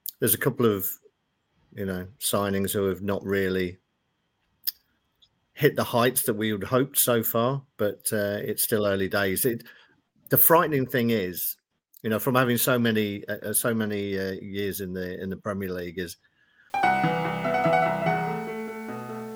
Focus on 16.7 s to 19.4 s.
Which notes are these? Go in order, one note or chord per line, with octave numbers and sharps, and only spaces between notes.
G5
C2 F#5
E3
C2
B3 E5
F#5
E3 E5
F#5
C2 E5
E5
E2 F#5
A3
A3
A3
B2
A3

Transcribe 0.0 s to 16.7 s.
there's a couple of you know signings who have not really hit the heights that we would hoped so far, but uh, it's still early days. It the frightening thing is, you know, from having so many uh, uh, so many uh, years in the in the Premier League is